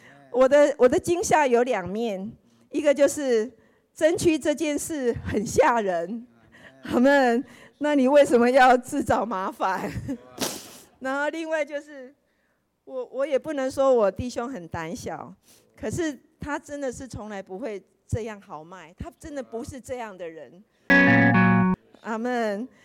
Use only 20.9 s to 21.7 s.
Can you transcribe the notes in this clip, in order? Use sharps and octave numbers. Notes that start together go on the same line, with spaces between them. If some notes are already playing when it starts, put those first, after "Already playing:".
Already playing: F#3 B3 C#4
A#2
F#3